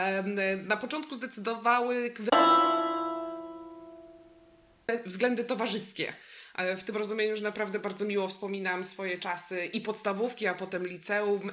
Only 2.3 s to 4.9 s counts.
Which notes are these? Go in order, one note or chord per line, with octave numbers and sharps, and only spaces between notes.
F3 E4